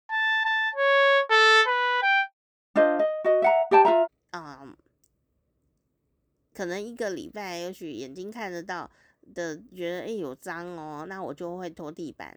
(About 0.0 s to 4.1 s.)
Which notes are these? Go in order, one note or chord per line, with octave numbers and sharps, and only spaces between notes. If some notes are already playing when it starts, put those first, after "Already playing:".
A5
A5
C#5
A4
B4
G5
D4 F4 C5 D#5
D#5
F#4 D#5
E5 F#5 A#5
G4 D5 G5 A5
F4 B4 E5 A#5